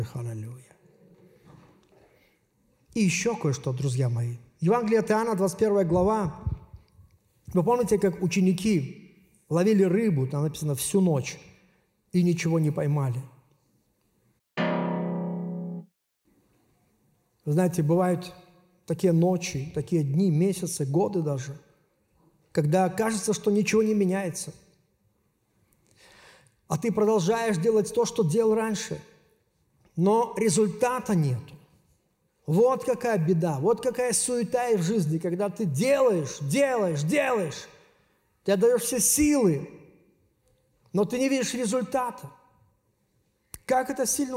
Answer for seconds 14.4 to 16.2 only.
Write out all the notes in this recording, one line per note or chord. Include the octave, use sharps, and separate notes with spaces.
F3 G#3 B3 C#4 D5 D#5